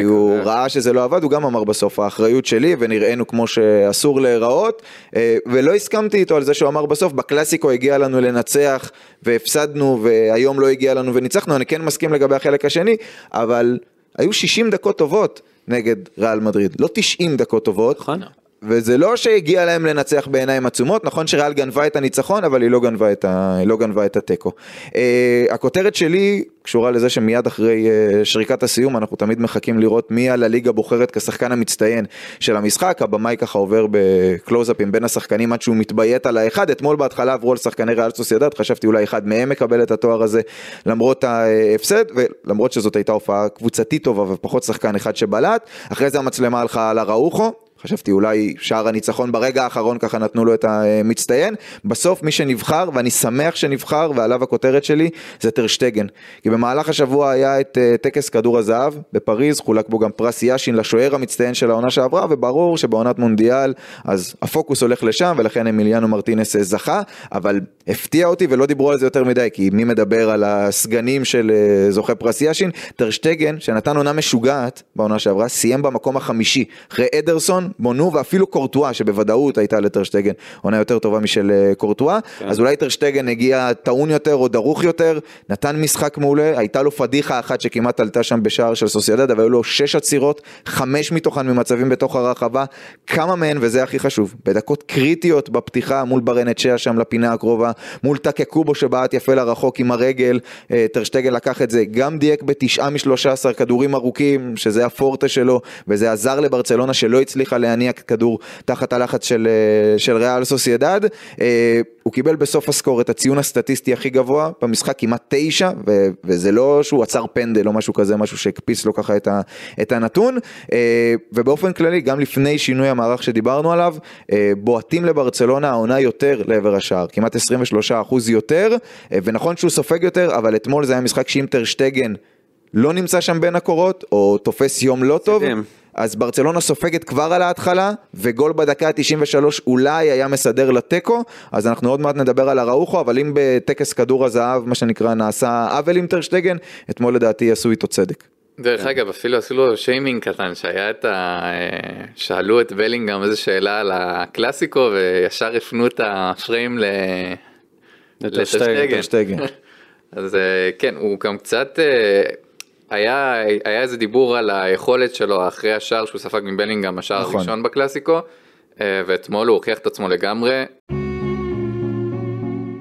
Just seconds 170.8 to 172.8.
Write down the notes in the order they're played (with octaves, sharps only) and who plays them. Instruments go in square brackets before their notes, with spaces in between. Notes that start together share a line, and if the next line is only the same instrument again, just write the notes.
[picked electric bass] C#2 C#3 G#3 C4 [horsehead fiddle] F#4
[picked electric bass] C#2 C#3 G#3 C4
[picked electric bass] A#2 G#3 C#4 [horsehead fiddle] F4
[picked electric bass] A#2 G#3 C#4
[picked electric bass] A#2 F#3 A#3 C#4 [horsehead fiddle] F#4
[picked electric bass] A#2 F#3 A#3 C#4